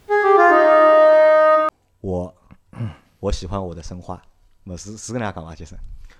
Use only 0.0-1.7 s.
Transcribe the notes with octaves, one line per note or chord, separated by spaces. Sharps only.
G#4
G4
F4
D#4